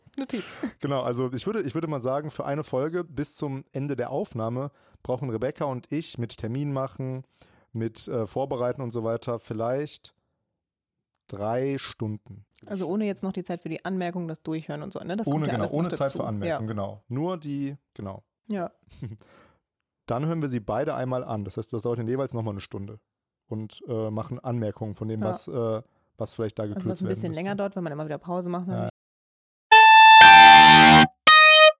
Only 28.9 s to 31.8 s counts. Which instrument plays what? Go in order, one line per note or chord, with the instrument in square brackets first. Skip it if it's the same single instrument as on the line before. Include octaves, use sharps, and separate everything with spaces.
[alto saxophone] A5
[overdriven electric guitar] D#2 G5
D#5